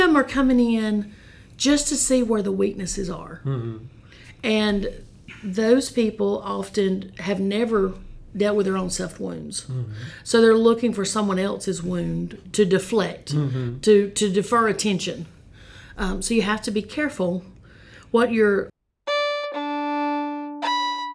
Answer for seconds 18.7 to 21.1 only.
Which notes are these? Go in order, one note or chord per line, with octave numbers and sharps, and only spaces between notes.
D5
D4
B5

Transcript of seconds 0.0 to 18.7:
of them are coming in just to see where the weaknesses are. And those people often have never dealt with their own self wounds. So they're looking for someone else's wound to deflect, to, to defer attention. Um, so you have to be careful what your